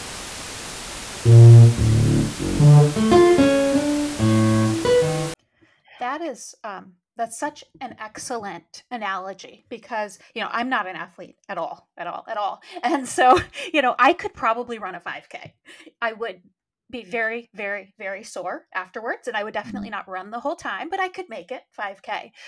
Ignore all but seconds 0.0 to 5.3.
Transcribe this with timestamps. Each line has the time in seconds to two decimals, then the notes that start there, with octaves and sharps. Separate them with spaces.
1.25 A#2
1.77 D1
2.40 F#1
2.60 D3
2.96 A3
3.12 F4
3.38 C#4
3.75 D4
4.19 A2
4.85 B4
5.02 D#3